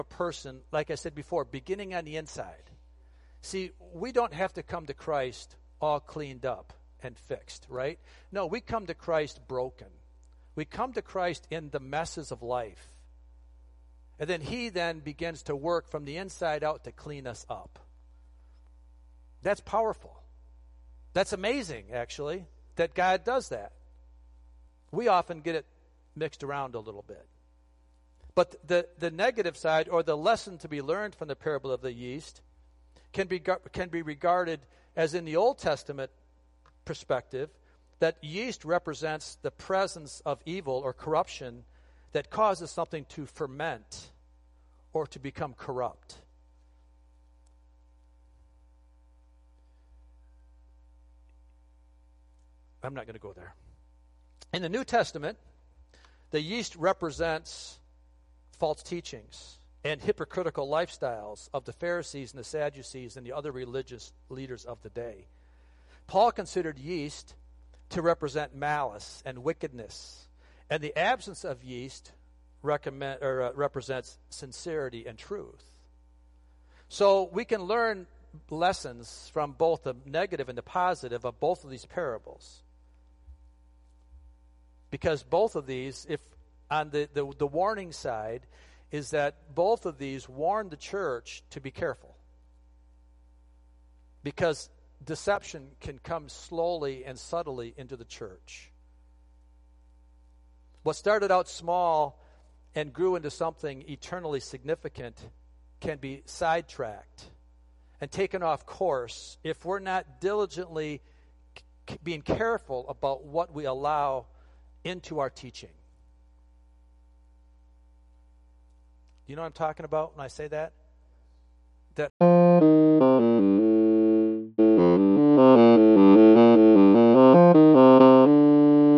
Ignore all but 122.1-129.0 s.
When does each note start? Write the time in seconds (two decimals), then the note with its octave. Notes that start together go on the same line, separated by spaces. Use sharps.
122.21 F3
122.61 D#3
123.00 C3
123.20 A#2
123.40 G2
123.59 A2
124.58 A2
124.78 F2
124.97 G2
125.17 D3
125.37 C3
125.56 A#2
125.77 A2
125.96 G2
126.16 A2
126.36 A#2
126.56 A2
126.76 G2
126.95 A#2
127.15 C3
127.34 F3
127.54 D#3
127.74 C3
128.00 C3
128.26 D3